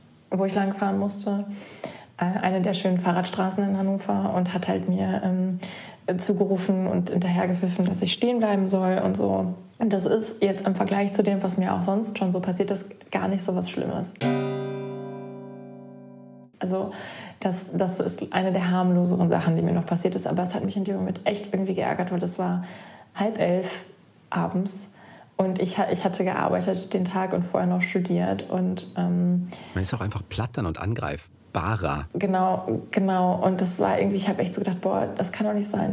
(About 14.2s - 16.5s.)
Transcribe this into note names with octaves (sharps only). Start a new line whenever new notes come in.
C#3 G3 B3 D#5 F5